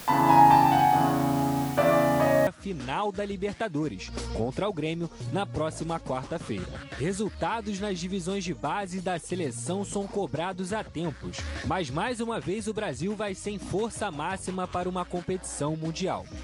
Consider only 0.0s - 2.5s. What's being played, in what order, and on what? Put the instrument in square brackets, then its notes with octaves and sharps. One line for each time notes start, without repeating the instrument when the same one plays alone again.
[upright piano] E2 C#3 E3 A5 B5
G#5 A#5
G5 A5
F#5 G#5
E2 C#3 E3
E2 C#3 E3 D5 E5
C#5 D#5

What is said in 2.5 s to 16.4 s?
à final da Libertadores, contra o Grêmio na próxima quarta-feira. Resultados nas divisões de base da seleção são cobrados a tempos, mas mais uma vez o Brasil vai sem força máxima para uma competição mundial.